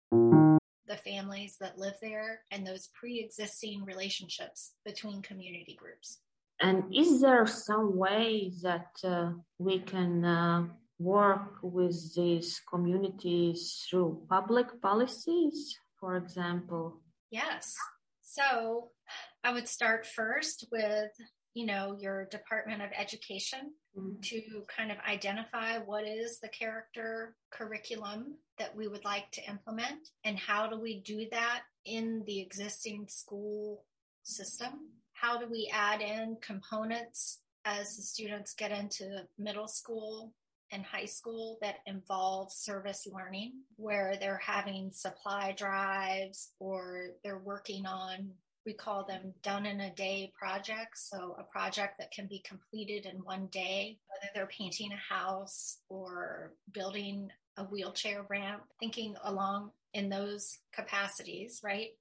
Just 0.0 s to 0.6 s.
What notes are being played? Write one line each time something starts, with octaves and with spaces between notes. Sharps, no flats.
A#2
D#3